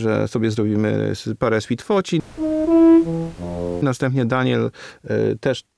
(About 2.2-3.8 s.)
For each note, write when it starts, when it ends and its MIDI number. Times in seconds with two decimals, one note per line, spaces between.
2.38 2.64 63
2.68 2.97 64
3.04 3.26 52
3.39 3.79 41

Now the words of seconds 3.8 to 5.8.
Następnie Daniel e, też